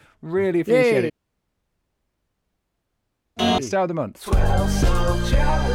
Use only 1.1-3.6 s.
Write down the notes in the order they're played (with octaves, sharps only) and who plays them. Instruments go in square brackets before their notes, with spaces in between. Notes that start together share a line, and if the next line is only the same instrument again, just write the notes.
[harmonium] F#2 A#3 [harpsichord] F#3 G#3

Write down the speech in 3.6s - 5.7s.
it. Star of the month.